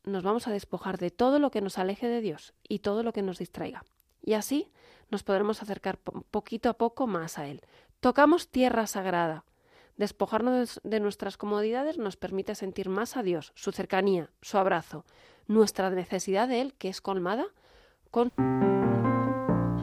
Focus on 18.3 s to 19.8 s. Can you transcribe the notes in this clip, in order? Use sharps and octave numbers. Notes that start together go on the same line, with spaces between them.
C3
G3
A#2
C4
C4
A#1